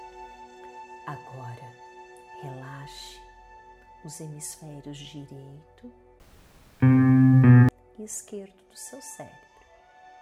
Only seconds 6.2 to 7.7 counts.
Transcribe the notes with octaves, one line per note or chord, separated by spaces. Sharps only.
C3
B2